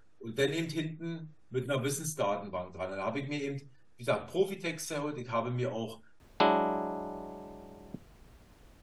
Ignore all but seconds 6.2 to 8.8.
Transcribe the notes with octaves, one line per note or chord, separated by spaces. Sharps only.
F#3 G#3 D4 E4